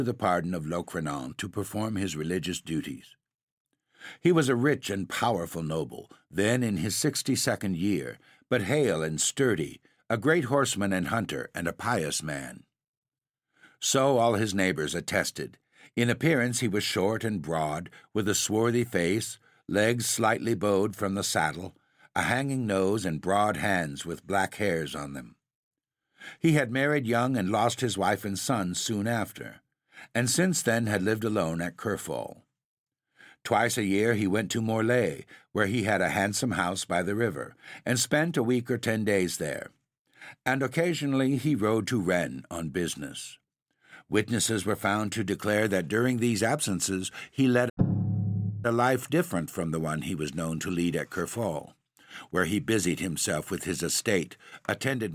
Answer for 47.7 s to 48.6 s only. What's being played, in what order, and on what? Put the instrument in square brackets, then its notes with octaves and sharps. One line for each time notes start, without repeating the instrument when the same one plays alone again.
[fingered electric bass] G#2 C#3 F3 F#3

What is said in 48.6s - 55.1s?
a life different from the one he was known to lead at Kerfol where he busied himself with his estate, attended